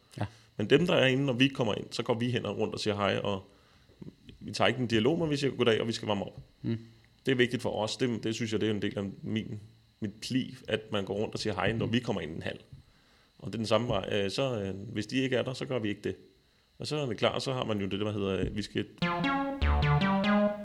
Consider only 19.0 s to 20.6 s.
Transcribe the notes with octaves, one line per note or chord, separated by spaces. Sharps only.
F3
C#4
D2
D3
G3
G#3